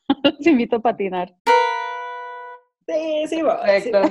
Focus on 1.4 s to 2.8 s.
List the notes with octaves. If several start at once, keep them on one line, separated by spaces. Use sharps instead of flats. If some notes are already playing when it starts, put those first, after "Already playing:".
A#4 B4 F5